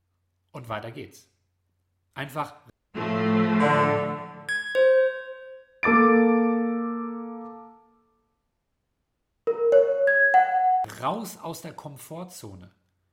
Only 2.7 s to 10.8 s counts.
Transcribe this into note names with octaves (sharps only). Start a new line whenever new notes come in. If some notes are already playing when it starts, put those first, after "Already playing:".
A2 F3 A3
D3
G#6
C5
A#3 A4 D6 A6 D7
A#4
C#5
G#6
F#5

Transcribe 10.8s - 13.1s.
raus aus der Komfortzone.